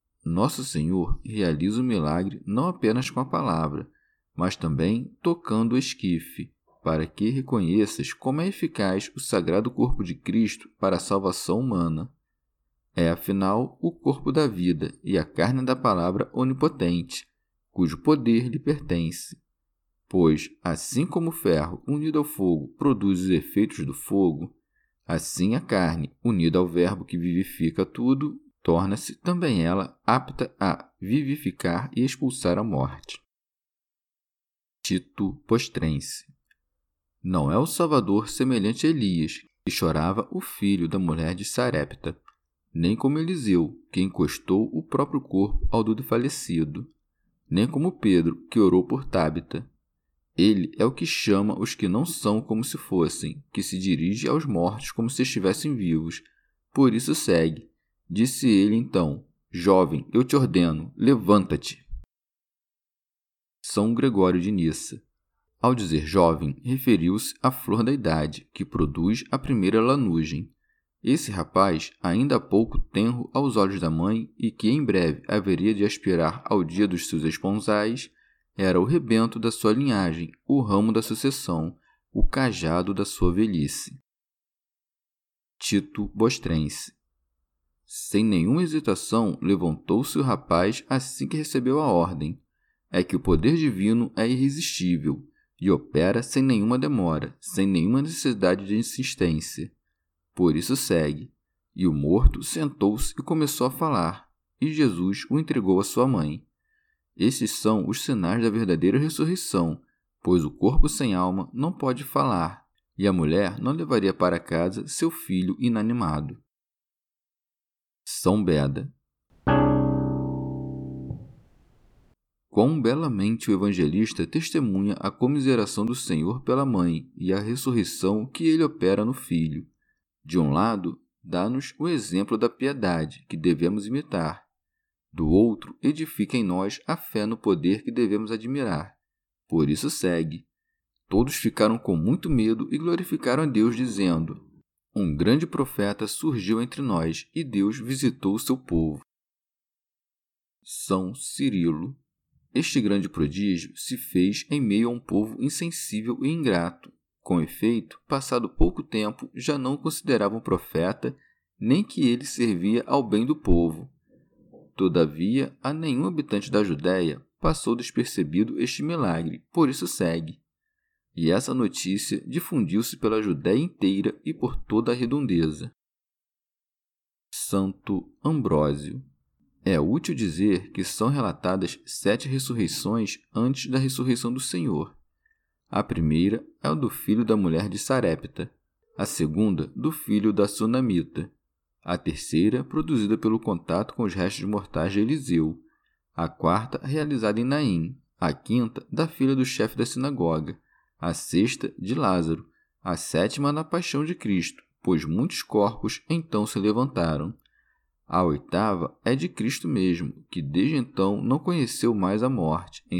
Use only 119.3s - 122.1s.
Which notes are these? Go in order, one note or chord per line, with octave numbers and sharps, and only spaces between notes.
C2 D4 G#4 C#5